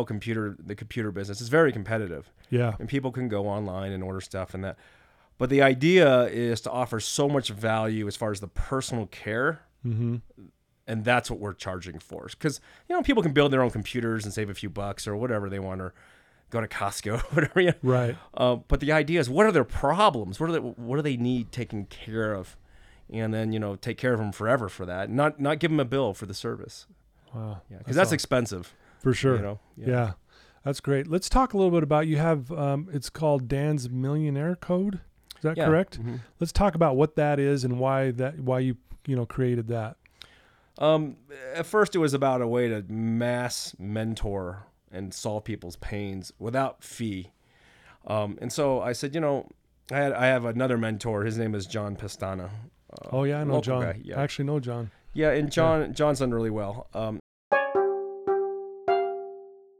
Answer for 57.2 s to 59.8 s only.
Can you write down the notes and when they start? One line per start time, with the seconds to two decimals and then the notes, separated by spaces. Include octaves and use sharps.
57.52 C#5 D5 G#5
57.75 G4
58.27 G4
58.88 G4 F5